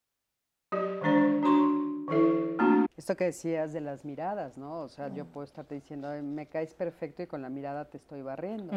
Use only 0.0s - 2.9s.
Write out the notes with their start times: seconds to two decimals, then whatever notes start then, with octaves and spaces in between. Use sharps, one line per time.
0.72 F#3 G4 D5
1.01 D#3 E3 G#3 D4 C5 D5
1.43 D4 F#4 C#5 C6 C#6
2.08 D#3 F3 E4 A4 E5
2.59 A3 A#3 C4 D4 F4 F#4